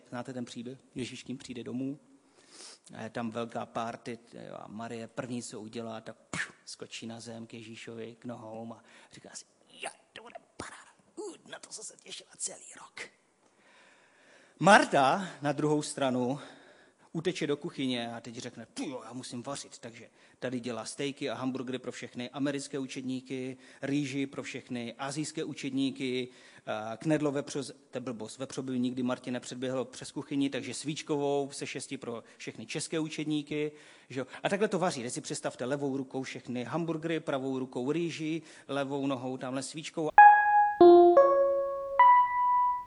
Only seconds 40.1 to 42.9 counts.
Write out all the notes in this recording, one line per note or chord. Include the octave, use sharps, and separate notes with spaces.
G#5
F4
C#5
B5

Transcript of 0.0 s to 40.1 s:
Znáte ten příběh? Ježíš tím přijde domů. A je tam velká party a Marie první, co udělá, tak pš, skočí na zem k Ježíšovi, k nohou a říká si, ja, to bude paráda. Uh, na to se těšila celý rok. Marta na druhou stranu uteče do kuchyně a teď řekne, jo, já musím vařit. Takže tady dělá stejky a hamburgery pro všechny americké učedníky, rýži pro všechny azijské učedníky, knedlo vepřo, to blbost, vepřo by nikdy Martin nepředběhl přes kuchyni, takže svíčkovou se šesti pro všechny české učedníky. Že? A takhle to vaří. Teď si představte levou rukou všechny hamburgery, pravou rukou rýži, levou nohou tamhle svíčkou.